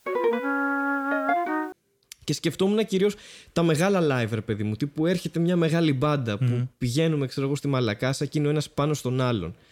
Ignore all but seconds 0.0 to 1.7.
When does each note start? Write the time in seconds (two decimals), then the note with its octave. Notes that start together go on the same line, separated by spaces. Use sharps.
0.06 F#4 C#5
0.15 B4
0.18 F4
0.24 A#4
0.30 A#3 B4
0.42 C#4
1.11 D#5
1.29 F5
1.35 F4
1.46 D#4 F#4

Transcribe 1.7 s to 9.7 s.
και σκεφτόμουν κυρίως τα μεγάλα live, ρε παιδί μου. Τύπου έρχεται μια μεγάλη μπάντα που πηγαίνουμε, ξέρω εγώ, στη Μαλακάσα και είναι ο ένας πάνω στον άλλον.